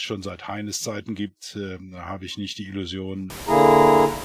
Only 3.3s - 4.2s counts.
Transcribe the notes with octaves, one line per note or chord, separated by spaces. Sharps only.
D3 A#3 E4 G#4 A#5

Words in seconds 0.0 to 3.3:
schon seit Heines Zeiten gibt, äh, habe ich nicht die Illusion,